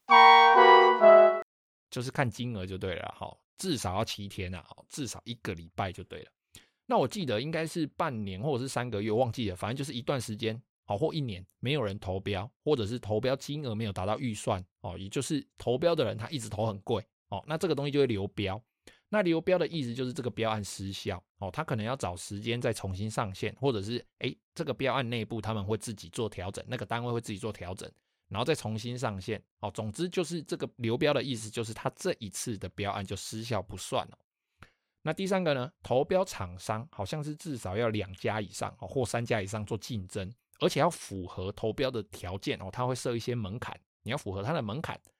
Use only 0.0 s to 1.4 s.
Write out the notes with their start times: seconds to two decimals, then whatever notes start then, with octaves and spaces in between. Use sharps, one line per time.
0.11 A#3 G5 A#5 B5 C#6
0.56 A#3 F#4 G4 B4 B5
1.00 G#3 F#4 E5